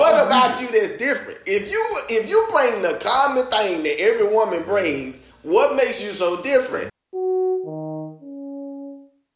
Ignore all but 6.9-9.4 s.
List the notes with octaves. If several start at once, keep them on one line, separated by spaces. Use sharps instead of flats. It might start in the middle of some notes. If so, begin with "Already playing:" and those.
F#4
D#3
C#4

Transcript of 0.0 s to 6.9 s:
What I'm about real. you that's different? If you if you bring the common thing that every woman brings, what makes you so different?